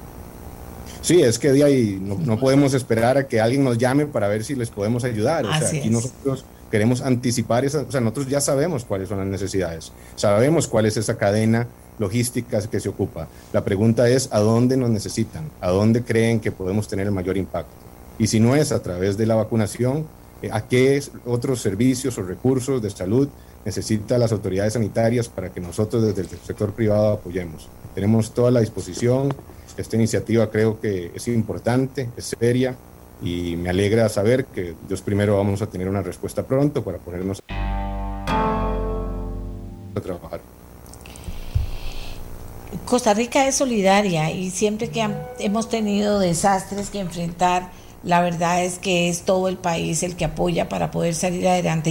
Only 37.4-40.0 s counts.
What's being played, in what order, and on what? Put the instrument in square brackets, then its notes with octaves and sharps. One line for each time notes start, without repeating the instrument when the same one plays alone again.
[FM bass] G1 [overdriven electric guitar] G2
[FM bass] F#1 [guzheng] F2 A3